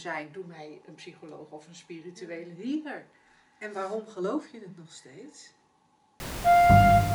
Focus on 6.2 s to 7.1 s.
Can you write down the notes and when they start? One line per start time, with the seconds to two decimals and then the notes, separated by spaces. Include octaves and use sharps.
6.44 F5
6.70 G#1 G2